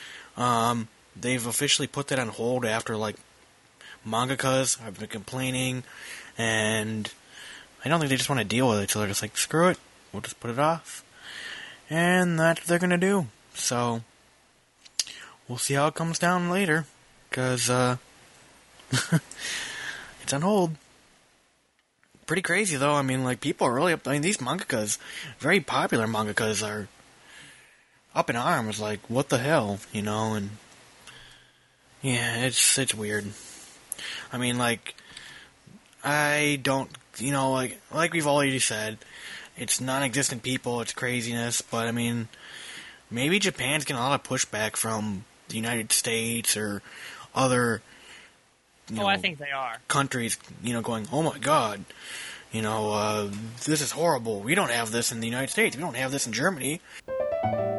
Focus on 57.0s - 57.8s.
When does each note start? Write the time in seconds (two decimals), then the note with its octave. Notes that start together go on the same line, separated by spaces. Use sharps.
57.08 C5
57.20 D5
57.32 E5
57.43 A2 F#5
57.53 D5
57.58 G3 E5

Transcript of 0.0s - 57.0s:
Um, they've officially put that on hold after like mangakas have been complaining, and I don't think they just want to deal with it. So they're just like, screw it, we'll just put it off, and that's what they're gonna do. So we'll see how it comes down later, because uh, it's on hold. Pretty crazy though. I mean, like people are really up. I mean, these mangakas, very popular mangakas, are up in arms. Like, what the hell, you know? And yeah, it's it's weird. I mean, like, I don't, you know, like like we've already said, it's non-existent people, it's craziness. But I mean, maybe Japan's getting a lot of pushback from the United States or other. You oh, I think they are. countries, you know, going, oh my god, you know, uh, this is horrible. We don't have this in the United States. We don't have this in Germany.